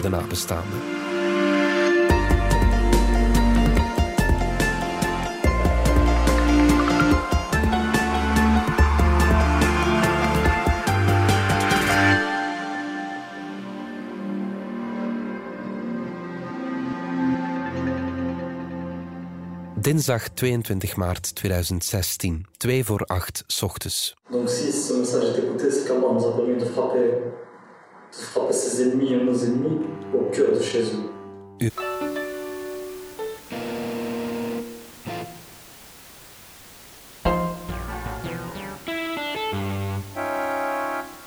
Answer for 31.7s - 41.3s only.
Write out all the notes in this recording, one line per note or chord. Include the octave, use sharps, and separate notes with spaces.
F#4 D5 A5 E6
D4
D5
A4
A#3 B3 D#4 F4
A2 E3 A3 E4 F4
F3 D#4 F4 C5
A#1 F#2 E3 F3 F4 G4 C#5
A3 C#4 F4 G5 A5 B5
A2 F#4
D2 B2 E3 F3 B4
C#3 A#5
D2 G3
E4
D4
A4
G2
C#4 D#4 F4 C#5 E5 G5